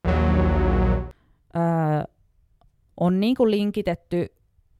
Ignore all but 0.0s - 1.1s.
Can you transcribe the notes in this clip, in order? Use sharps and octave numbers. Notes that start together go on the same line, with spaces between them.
A#1 D#2 F#3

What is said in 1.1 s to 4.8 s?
öö, on niinku linkitetty